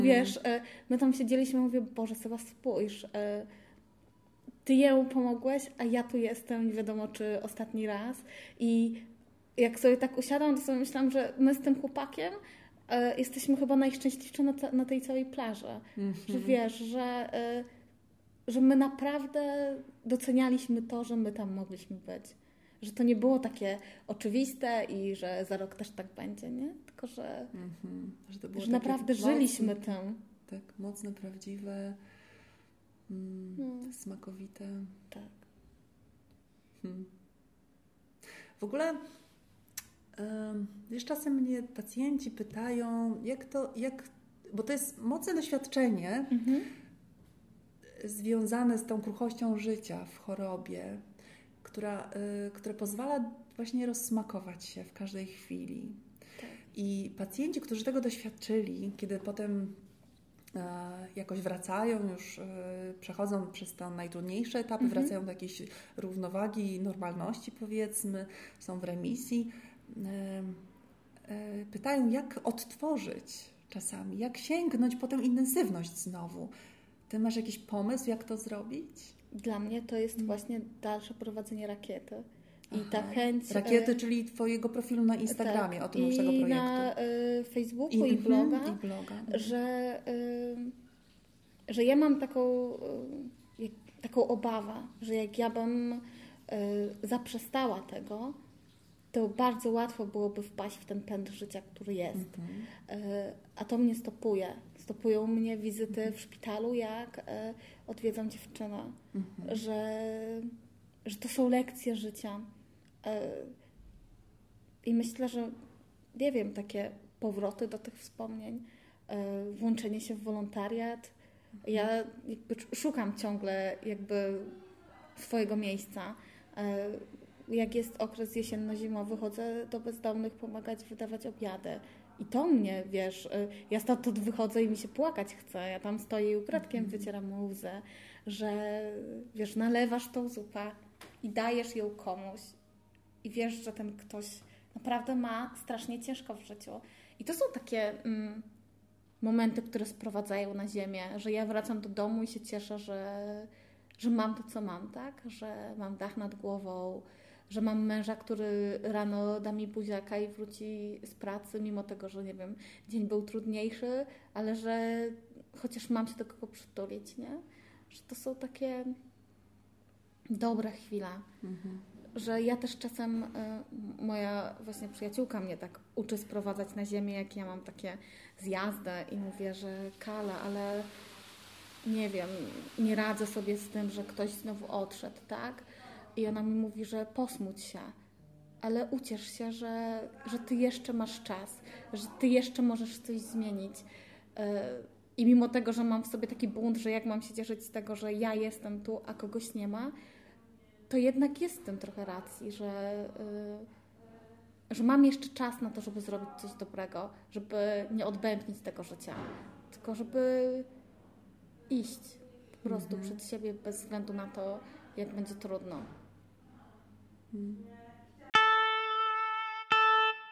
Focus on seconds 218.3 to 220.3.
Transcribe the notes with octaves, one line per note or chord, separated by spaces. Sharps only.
A4
A4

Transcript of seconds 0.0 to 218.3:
wiesz, e, my tam siedzieliśmy i mówię, Boże, Seba, spójrz, e, ty jemu pomogłeś, a ja tu jestem, nie wiadomo czy ostatni raz. I jak sobie tak usiadłam, to sobie myślałam, że my z tym chłopakiem e, jesteśmy chyba najszczęśliwsze na, na tej całej plaży. Mm -hmm. Że wiesz, że, e, że my naprawdę docenialiśmy to, że my tam mogliśmy być. Że to nie było takie oczywiste i że za rok też tak będzie, nie? Tylko, że, mm -hmm. że, że naprawdę mocne, żyliśmy tym. Tak, mocne, prawdziwe Mm, hmm. Smakowite. Tak. Hmm. W ogóle wiesz, czasem mnie pacjenci pytają, jak to, jak, bo to jest mocne doświadczenie mhm. związane z tą kruchością życia w chorobie, która, y, które pozwala właśnie rozsmakować się w każdej chwili. Tak. I pacjenci, którzy tego doświadczyli, kiedy potem E, jakoś wracają, już e, przechodzą przez te najtrudniejsze etapy, mhm. wracają do jakiejś równowagi, normalności powiedzmy, są w remisji. E, pytają, jak odtworzyć czasami, jak sięgnąć po tę intensywność znowu. Ty masz jakiś pomysł, jak to zrobić? Dla mnie to jest mm. właśnie dalsze prowadzenie rakiety. I Aha. ta chęć. Rakiety, czyli Twojego profilu na Instagramie, tak, o tym tego projektu. Na Facebooku i, i, bloga, i bloga. Że, y, że ja mam taką, taką obawę, że jak ja bym zaprzestała tego, to bardzo łatwo byłoby wpaść w ten pęd życia, który jest. Mhm. A to mnie stopuje. Stopują mnie wizyty mhm. w szpitalu, jak odwiedzam dziewczynę, mhm. że, że to są lekcje życia E, I myślę, że nie wiem, takie powroty do tych wspomnień, e, włączenie się w wolontariat. Ja szukam ciągle jakby swojego miejsca. Jak jest okres jesienno-zimowy, chodzę do bezdomnych pomagać wydawać obiady. I to mnie, wiesz, ja stamtąd wychodzę i mi się płakać chce. Ja tam stoję i ukradkiem mhm. wycieram łzę, że wiesz, nalewasz tą zupę i dajesz ją komuś i wiesz, że ten ktoś naprawdę ma strasznie ciężko w życiu. I to są takie mm, momenty, które sprowadzają na ziemię, że ja wracam do domu i się cieszę, że, że mam to, co mam, tak? Że mam dach nad głową, że mam męża, który rano da mi buziaka i wróci z pracy, mimo tego, że nie wiem, dzień był trudniejszy, ale że chociaż mam się do kogo przytulić, nie? Że to są takie dobre chwile. Mhm że ja też czasem, y, moja właśnie przyjaciółka mnie tak uczy sprowadzać na ziemię, jak ja mam takie zjazdy i mówię, że Kala, ale nie wiem, nie radzę sobie z tym, że ktoś znowu odszedł, tak? I ona mi mówi, że posmuć się, ale uciesz się, że, że ty jeszcze masz czas, że ty jeszcze możesz coś zmienić. Y, I mimo tego, że mam w sobie taki bunt, że jak mam się cieszyć z tego, że ja jestem tu, a kogoś nie ma, to jednak jest w tym trochę racji, że, yy, że mam jeszcze czas na to, żeby zrobić coś dobrego, żeby nie odbębnić tego życia, tylko żeby iść po prostu mhm. przed siebie bez względu na to, jak będzie trudno. Mhm.